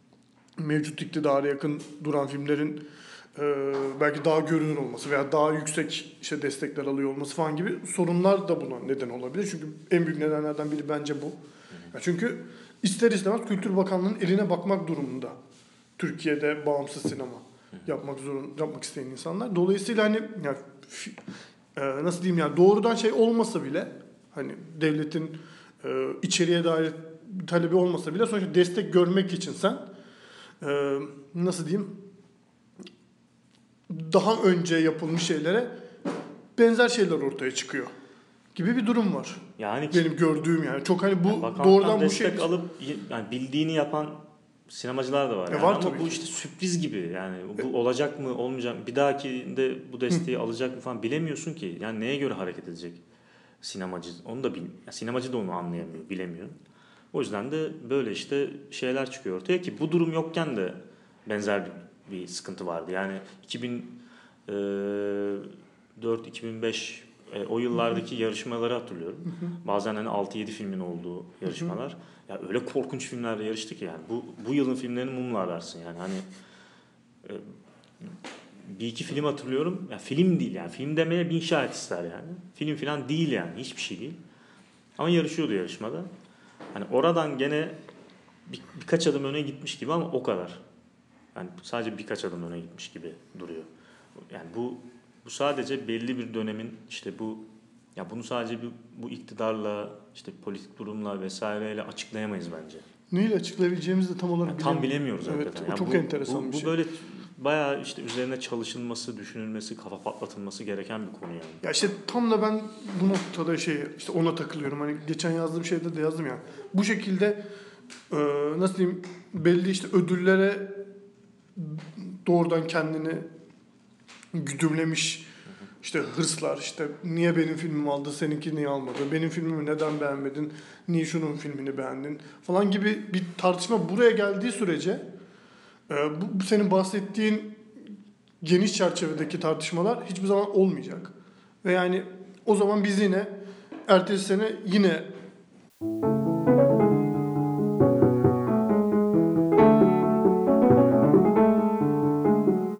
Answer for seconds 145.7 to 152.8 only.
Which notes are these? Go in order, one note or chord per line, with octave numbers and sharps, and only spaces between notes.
A2
C#3 A3 A4
E3
C#3 B3 B4
C#4 C#5
E3 A3 A4
G#3 G#4
D3
D3
D3
G#3
B2 C#4
B2
B2
A3
G#3
G#3
E3
E3
G#4
D3 A3 A4
F#3
A3
F#3
A3 C#4
B3
B2
C#4
A3 C#4
D3 D4
F#3 A3 F#4
G#3 G#4
G#3 A3 A4
G#3
D3
D3
G#3 A3 G#4
F#3